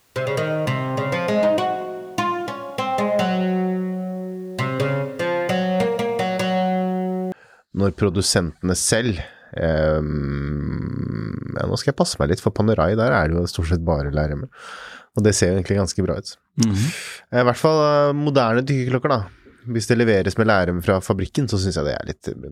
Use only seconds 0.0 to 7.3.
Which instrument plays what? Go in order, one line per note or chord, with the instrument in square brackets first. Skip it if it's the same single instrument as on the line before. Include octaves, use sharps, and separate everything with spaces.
[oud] C3
C#3
D#3
C3
C#3
F3
G#3
D#4
F#4
F4
C#4
C4
G#3
F#3
C3
C#3
F3
F#3
A#3
A#3
F#3
F#3